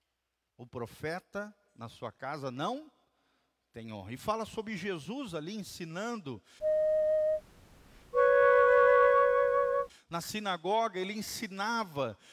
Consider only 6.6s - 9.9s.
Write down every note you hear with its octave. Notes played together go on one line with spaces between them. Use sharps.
D#5
B4 C#5 C#6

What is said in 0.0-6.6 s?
o profeta na sua casa não tem honra. E fala sobre Jesus ali ensinando